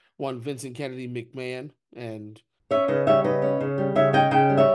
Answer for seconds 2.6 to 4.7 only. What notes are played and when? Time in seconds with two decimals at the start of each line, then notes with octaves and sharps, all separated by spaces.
2.71 C#4 C#5 E5
2.88 C#3 B4 D#5
3.07 G3 C#5 E5
3.24 C#3 B4 D#5
3.42 C#4
3.61 C#3
3.78 G3
3.96 C#3 C#5 E5
4.13 C#4 D#5 G5
4.31 C#3 D#5 G5
4.50 G3
4.57 C#5 E5